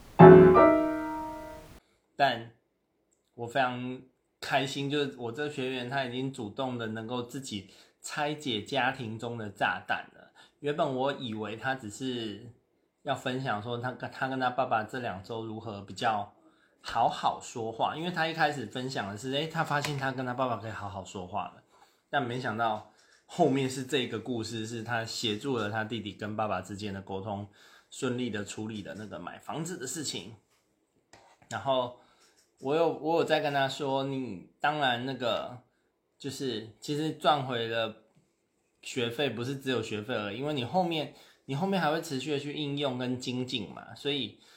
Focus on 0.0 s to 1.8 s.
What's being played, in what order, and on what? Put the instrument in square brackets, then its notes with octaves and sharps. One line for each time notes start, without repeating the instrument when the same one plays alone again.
[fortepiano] B1 F#2 E3 G#3 A5
D#4 A#4 E5 D6